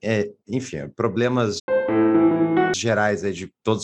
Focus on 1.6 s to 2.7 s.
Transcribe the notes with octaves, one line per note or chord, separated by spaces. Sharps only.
C5
A2
E3
E3
F#4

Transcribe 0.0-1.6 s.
é enfim, problemas